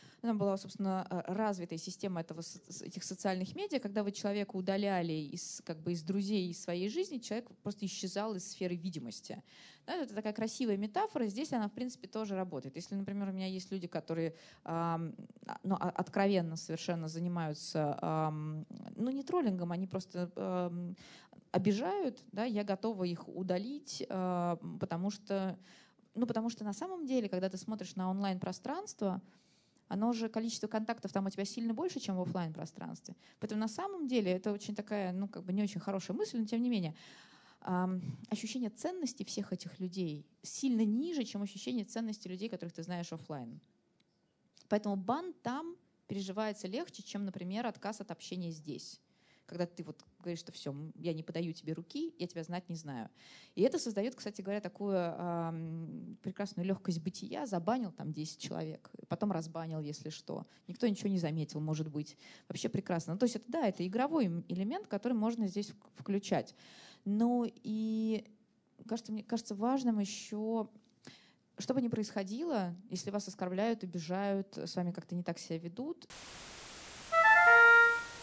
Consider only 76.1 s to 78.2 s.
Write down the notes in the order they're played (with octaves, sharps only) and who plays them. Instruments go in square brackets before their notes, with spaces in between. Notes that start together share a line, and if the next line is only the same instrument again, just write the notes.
[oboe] E5
A5
F5
A#4